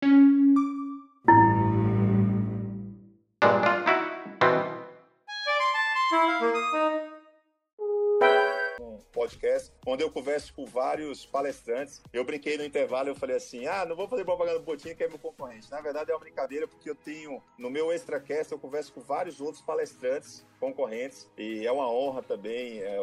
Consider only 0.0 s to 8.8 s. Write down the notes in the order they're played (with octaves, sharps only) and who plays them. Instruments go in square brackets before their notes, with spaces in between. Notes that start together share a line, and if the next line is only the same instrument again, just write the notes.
[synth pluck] C#4
D6
[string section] A1 G2 [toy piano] E4
[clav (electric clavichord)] G2 A#2 G#3 D4
D4 F4
D#4 E4 F#4
B2 E3 B3 C4
[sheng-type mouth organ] G#5
D5
C6
A5
C6
E4
F5
A#3
D#6
D#4
[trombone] G#4
[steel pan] B4 E5 G5 [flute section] C#5 G6